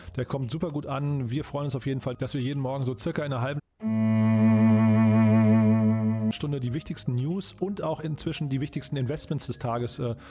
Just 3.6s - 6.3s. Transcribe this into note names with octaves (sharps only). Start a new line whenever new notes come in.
A2 A3